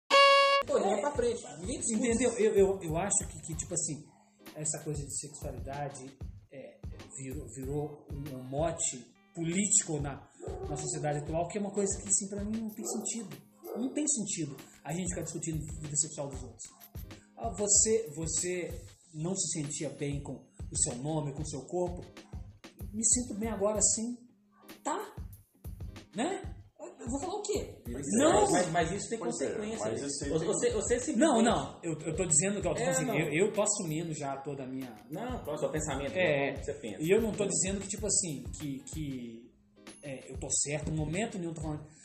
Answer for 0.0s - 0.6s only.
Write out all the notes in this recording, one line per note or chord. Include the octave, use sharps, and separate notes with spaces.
C#5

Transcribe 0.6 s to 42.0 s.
Pô, É. pra frente. Ninguém discute. Entendeu? Eu, eu, eu acho que, que, tipo assim, essa coisa de sexualidade é, virou, virou um mote político na, na sociedade atual, que é uma coisa que, assim, pra mim não tem sentido. Não tem sentido a gente ficar discutindo vida sexual dos outros. Ah, você, você não se sentia bem com o seu nome, com o seu corpo? Me sinto bem agora sim. Tá. Né? Eu vou falar o quê? Não! Mas, mas isso tem é, consequência. né? aí você, tem- você, você simplesmente- Não, não. Eu, eu tô dizendo que eu, tô É, assim, eu, eu tô assumindo já toda a minha. Não, é o seu pensamento? É, como você pensa. e eu não tô dizendo que, tipo assim, que, que é, eu tô certo, no momento nenhum tô falando.